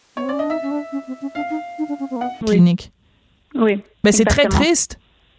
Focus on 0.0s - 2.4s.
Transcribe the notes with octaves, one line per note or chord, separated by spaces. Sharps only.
B3 C#5
C4
C#4 D5
D4 D#5
D#4 E5
C#4
D4
C#4
C4
C#4
D4 F5
D#4
D#4
D4
C#4
C4
A#3
B3 F#5